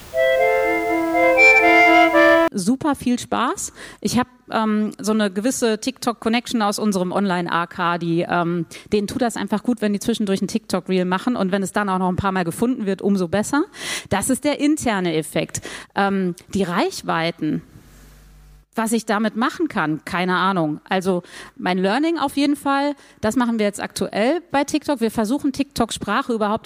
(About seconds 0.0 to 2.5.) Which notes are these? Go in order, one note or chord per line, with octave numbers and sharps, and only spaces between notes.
C5 E5
A4 F5
E4
E4
C5 F5
A4 G5
G5
E4 F5
E4
E4 D5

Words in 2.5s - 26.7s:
super viel Spaß. Ich habe ähm, so eine gewisse TikTok-Connection aus unserem Online-AK, die ähm, denen tut das einfach gut, wenn die zwischendurch ein TikTok-Reel machen und wenn es dann auch noch ein paar Mal gefunden wird, umso besser. Das ist der interne Effekt. Ähm, die Reichweiten, was ich damit machen kann, keine Ahnung. Also mein Learning auf jeden Fall, das machen wir jetzt aktuell bei TikTok. Wir versuchen TikTok-Sprache überhaupt